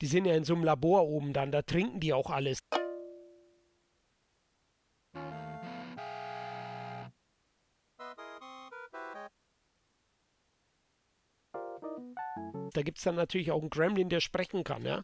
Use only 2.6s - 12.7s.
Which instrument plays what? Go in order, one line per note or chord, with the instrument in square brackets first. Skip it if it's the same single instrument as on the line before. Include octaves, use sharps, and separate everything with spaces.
[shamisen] F4 D5 D#5
[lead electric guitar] D#2 [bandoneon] C#4 F4
[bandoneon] A3 F5
[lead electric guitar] F3 B3
[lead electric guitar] B1 E5 [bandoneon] G#4 F5 G5
[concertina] B3 B4 D#5 E5 C6 E6
E4 G#4 A#4 D#5 C6 D#6
C4 C6 C#6 D#6
A#4 B4
E4 F#4 G4 B4 C5 E5
G#3 C#5 D#5 G5
[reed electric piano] F4 G4 A#4 C5 D5 F5
D#4 E4 A#4 D5 D#5
B3
F#5 A5
F#2 A3 E4 G#5
C#3 F#3 C#4 A4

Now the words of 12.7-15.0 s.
Da gibt es dann natürlich auch einen Gremlin, der sprechen kann, ja.